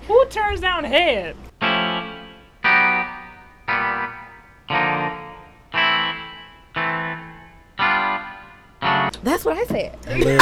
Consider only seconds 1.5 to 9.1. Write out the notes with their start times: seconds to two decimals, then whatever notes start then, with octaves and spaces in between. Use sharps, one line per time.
1.62 F3 A3 C#4 E4 G4
2.64 F#3 B3 D#4 G4
3.68 A#2 G3 B3
4.70 D3 F3 A#3 D#4
5.74 E3 A3 C4 E4
6.76 E3 A3 C4
7.79 G3 B3 D4 F4
8.82 C#3 F#3 A3 D4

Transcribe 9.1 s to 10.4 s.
That's what I said. Hilarious.